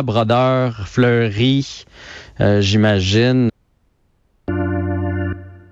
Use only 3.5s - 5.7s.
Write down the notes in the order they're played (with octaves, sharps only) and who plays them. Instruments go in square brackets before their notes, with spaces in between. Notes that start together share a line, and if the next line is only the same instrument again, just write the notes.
[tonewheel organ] F#2 D4 F4